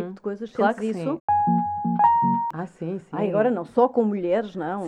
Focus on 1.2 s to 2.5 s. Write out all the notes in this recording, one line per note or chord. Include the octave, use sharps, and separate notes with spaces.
F#2 G#5
F3 A#3
F#2
F3 A#3
G#5
D#2 A#5
C#3 F#3 A#3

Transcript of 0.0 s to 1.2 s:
tipo de coisas. Claro que isso? Sim.